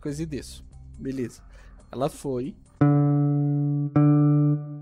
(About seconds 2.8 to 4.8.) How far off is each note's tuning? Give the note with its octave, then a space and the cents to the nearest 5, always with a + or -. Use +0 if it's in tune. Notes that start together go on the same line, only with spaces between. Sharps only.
D3 -25
D3 +5